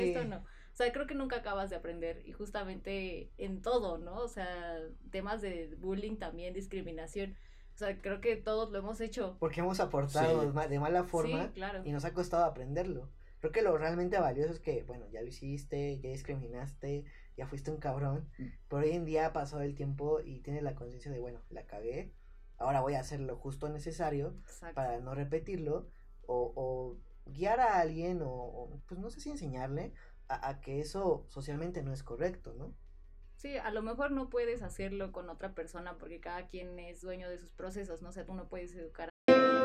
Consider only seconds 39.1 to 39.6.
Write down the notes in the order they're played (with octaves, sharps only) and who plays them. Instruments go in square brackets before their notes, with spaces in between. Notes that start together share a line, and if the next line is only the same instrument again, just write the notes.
[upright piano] C4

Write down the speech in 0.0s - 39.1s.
esto o no. O sea, creo que nunca acabas de aprender y justamente en todo, ¿no? O sea, temas de bullying también, discriminación. O sea, creo que todos lo hemos hecho. Porque hemos aportado de mala forma y nos ha costado aprenderlo. Creo que lo realmente valioso es que, bueno, ya lo hiciste, ya discriminaste, ya fuiste un cabrón, mm. pero hoy en día ha pasado el tiempo y tienes la conciencia de, bueno, la cagué, ahora voy a hacer lo justo necesario para no repetirlo, o, o guiar a alguien, o, pues no sé si enseñarle, a, a que eso socialmente no es correcto, ¿no? Sí, a lo mejor no puedes hacerlo con otra persona porque cada quien es dueño de sus procesos, ¿no? O sea, tú no puedes educar